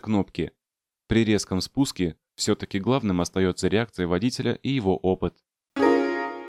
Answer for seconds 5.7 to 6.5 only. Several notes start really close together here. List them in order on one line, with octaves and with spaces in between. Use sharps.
C#4 G#4 A#4 F4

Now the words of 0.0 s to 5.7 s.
кнопке. При резком спуске все-таки главным остается реакция водителя и его опыт.